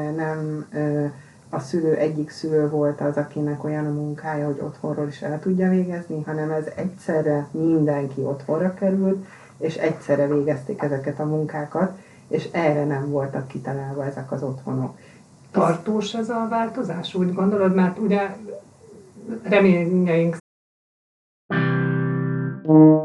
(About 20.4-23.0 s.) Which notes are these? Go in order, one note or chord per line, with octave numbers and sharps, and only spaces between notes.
C3 E3 G3
D#3